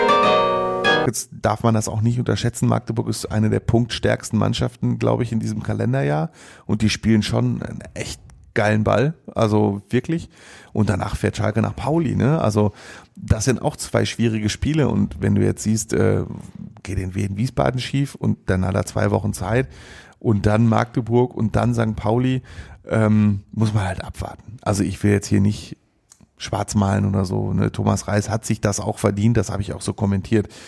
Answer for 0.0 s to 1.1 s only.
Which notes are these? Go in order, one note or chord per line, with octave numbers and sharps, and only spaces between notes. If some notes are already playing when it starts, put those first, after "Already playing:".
Already playing: G#3 B3 A#4 C5
D5
B2 F#3 A#3 D#5
D#3 G3 B3 G#5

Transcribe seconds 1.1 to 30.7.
Jetzt darf man das auch nicht unterschätzen. Magdeburg ist eine der punktstärksten Mannschaften, glaube ich, in diesem Kalenderjahr. Und die spielen schon echt geilen Ball, also wirklich. Und danach fährt Schalke nach Pauli, ne? Also das sind auch zwei schwierige Spiele. Und wenn du jetzt siehst, äh, geht in Wien Wiesbaden schief und dann hat er zwei Wochen Zeit und dann Magdeburg und dann St. Pauli, ähm, muss man halt abwarten. Also ich will jetzt hier nicht schwarz malen oder so. Ne? Thomas Reis hat sich das auch verdient, das habe ich auch so kommentiert.